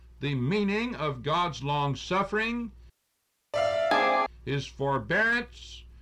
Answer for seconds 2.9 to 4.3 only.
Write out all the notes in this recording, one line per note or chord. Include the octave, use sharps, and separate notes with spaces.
D5 E5 F5
C4 G#4 A5 D6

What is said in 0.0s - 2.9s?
the meaning of God's long suffering,